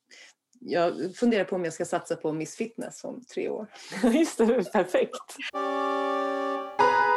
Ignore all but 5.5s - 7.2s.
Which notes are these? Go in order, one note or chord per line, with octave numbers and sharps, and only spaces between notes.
C#4 G4 D5
G#4 B4 A#5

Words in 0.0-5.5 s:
jag funderar på om jag ska satsa på Miss Fitness om tre år. Just det, perfekt.